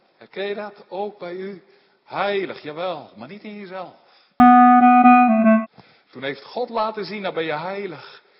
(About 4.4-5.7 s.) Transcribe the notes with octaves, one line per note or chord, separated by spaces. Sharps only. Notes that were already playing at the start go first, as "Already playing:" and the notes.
Already playing: B3
B3
B3
A3
A3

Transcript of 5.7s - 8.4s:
Toen heeft God laten zien, nou ben je heilig.